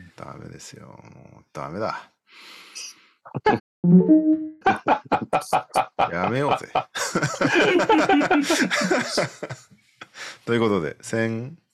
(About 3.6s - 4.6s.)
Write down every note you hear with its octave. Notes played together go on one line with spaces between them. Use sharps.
F3
F#3
A4
D#4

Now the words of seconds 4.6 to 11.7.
やめようぜ。ということで、